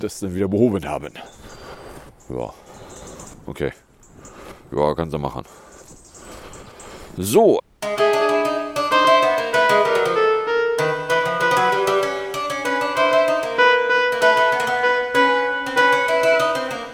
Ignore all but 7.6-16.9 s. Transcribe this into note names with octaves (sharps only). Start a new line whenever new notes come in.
G#3
A3 G#4
D4
E4
D#4
D4
D#4 C5
E4
B3
A#3
A3 B4
G#3
G3 A#4
F#3
F3
A4
A#4
D#3 B4
E3 B4
F3
F3 B4
F3
F#3
G3
G3
C#4
D4
C#4
C#4 B4
D4
E4 C5
E4
D#4
A#3
B4
B4
A#3
A3 B4
A3
B3
A#3
B3
B4
C#4 B4
C4
C#4 B4
C#4
E4 B4
E4
D#4
C4
A#3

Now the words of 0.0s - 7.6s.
das dann wieder behoben haben. Ja, okay. Ja, kannst du machen. So,